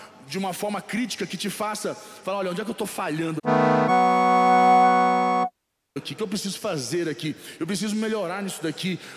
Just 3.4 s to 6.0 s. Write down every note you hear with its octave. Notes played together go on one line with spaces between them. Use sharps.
D#3 A3 B3
F#3 B3 F#5 C#6